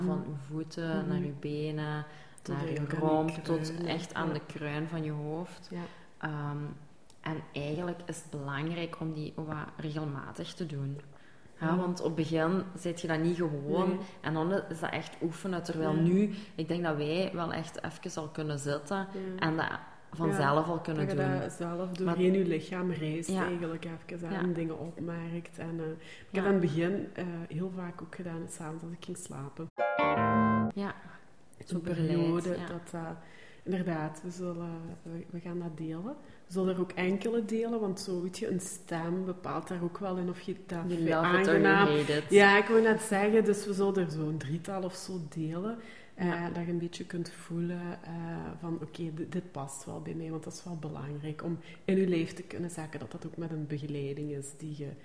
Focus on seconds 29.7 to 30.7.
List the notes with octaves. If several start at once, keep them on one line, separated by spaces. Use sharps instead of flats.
C5 D5 F5 G#5
D#2 D4 A#4 B5 C#6
A2 C5
A3